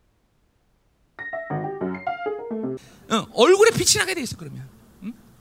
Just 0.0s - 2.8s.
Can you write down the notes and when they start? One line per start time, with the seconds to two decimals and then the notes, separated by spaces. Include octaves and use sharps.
1.19 A#6
1.33 E5
1.50 G#1
1.64 G4
1.81 F#2
1.95 C7
2.07 F5
2.26 G#4
2.39 A#4
2.51 A3
2.63 C3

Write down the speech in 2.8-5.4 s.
어, 얼굴에 빛이 나게 돼 있어 그러면. 응?